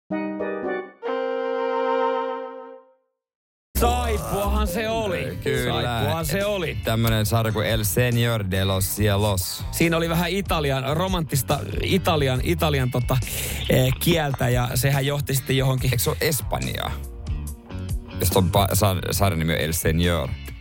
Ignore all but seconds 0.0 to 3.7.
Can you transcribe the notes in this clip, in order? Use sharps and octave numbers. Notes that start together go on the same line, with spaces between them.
G3 D#4 D#5 F#5
G4 G#4 A#4 B4 D5 D#5
C4 F#4 D5 F#5
C4 A#4